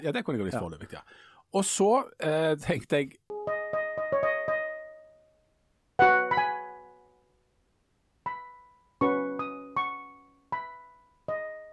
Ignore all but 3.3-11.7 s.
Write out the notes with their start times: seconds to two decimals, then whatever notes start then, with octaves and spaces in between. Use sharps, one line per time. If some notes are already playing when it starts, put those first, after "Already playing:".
Already playing: G#4
3.47 D#5
3.73 D#5
3.98 D#5
4.12 C#5
4.23 D#5
4.48 D#5
5.99 F#4 B4 F#5
6.31 B5
6.37 G#5
8.26 B5
9.01 C#4 F#4 B4 C#6
9.39 D#6
9.77 C#6
10.52 B5
11.28 D#5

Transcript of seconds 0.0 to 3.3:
Ja, det kunne jeg jo litt foreløpig, ja. Og så eh, tenkte jeg